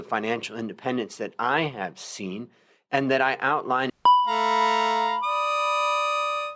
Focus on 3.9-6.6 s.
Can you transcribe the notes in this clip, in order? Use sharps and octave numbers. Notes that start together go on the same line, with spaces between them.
B5
A3 F5 A#5
D5 D#6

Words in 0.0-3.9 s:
financial independence that I have seen and that I outline